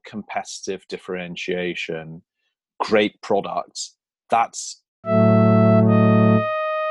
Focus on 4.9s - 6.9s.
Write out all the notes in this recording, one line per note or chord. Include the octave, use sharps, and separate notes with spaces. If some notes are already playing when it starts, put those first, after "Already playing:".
A2 F#3 A3 E5
D#5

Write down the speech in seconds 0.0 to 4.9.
competitive differentiation, great products, that's,